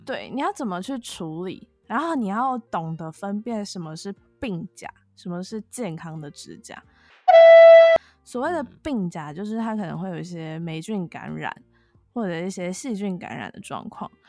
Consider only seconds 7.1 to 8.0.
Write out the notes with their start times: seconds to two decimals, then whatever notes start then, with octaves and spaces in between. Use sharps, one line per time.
7.28 F#5
7.32 E5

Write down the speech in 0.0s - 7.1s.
对，你要怎么去处理？然后你要懂得分辨什么是病甲，什么是健康的指甲。